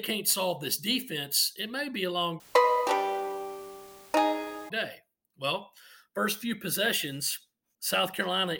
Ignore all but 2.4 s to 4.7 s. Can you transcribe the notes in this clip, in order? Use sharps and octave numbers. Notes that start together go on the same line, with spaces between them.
B4 D#5 B5 C6
G3 D4 G4
D#4 G#4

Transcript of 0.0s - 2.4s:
can't solve this defense, it may be a long